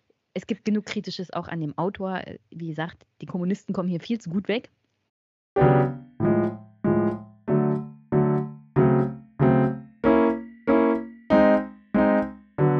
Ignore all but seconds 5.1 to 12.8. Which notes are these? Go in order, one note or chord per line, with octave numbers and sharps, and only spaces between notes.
C#3 F#3 B3 D4 G4
A2 F3 G#3
A2 F3 G#3
D3 F#3 A3
D3 F#3 A3
C#3 F#3 A3 C4
C#3 F#3 A3 C4
A#3 C#4 E4
A#3 C#4 E4
G#3 C4 D#4
G#3 C4 D#4
D3 F#3 B3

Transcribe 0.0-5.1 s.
es gibt genug Kritisches auch an dem Autor. Wie gesagt, die Kommunisten kommen hier viel zu gut weg.